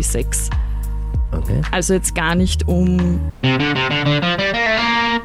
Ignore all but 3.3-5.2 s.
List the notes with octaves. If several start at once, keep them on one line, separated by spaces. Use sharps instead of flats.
C3
D3
C3
D3
D3
F3
G3
A#3
A3
A#3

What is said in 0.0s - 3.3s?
sechs. Okay. Also jetzt gar nicht, um